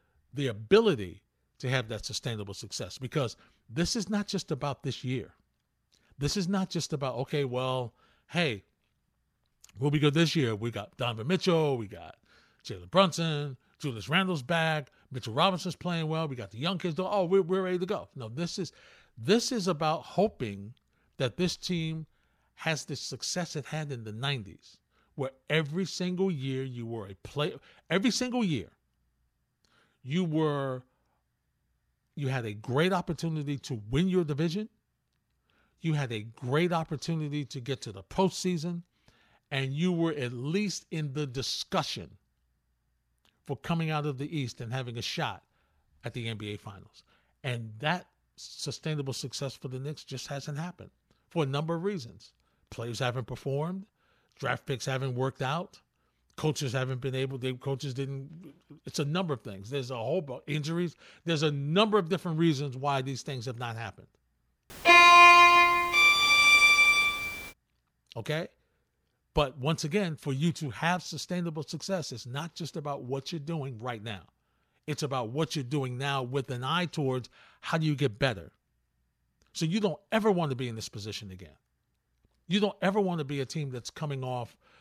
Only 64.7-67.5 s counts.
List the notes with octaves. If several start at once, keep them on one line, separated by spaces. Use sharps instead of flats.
F4
D6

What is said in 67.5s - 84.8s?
okay? But once again for you to have sustainable success it's not just about what you're doing right now. It's about what you're doing now with an eye towards how do you get better. So you don't ever want to be in this position again. You don't ever want to be a team that's coming off